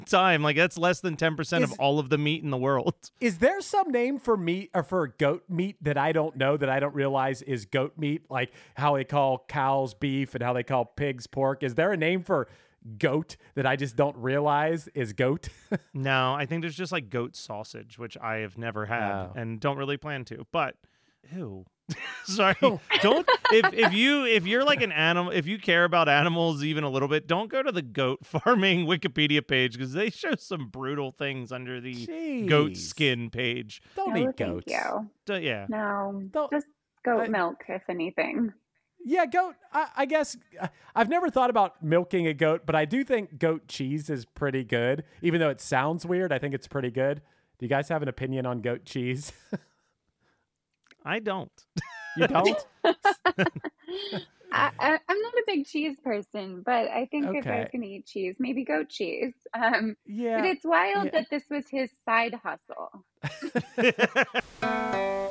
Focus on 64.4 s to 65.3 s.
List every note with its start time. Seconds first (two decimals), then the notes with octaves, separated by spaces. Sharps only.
64.62 A3 B3
64.93 G3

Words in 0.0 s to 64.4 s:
time, like that's less than ten percent of all of the meat in the world. Is there some name for meat or for goat meat that I don't know that I don't realize is goat meat? Like how they call cows beef and how they call pigs pork. Is there a name for goat that I just don't realize is goat? No, I think there's just like goat sausage, which I have never had Oh. and don't really plan to. But ew. Sorry. Don't if if you if you're like an animal if you care about animals even a little bit, don't go to the goat farming Wikipedia page because they show some brutal things under the goat skin page. Don't no, eat thank goats. you. D- yeah. No, Don't- just goat I- milk, if anything. Yeah, goat. I, I guess uh, I've never thought about milking a goat, but I do think goat cheese is pretty good. Even though it sounds weird, I think it's pretty good. Do you guys have an opinion on goat cheese? I don't. you don't? I, I, I'm not a big cheese person, but I think if I Okay. was going to eat cheese, maybe goat cheese. Um, Yeah. but it's wild yeah. that this was his side hustle.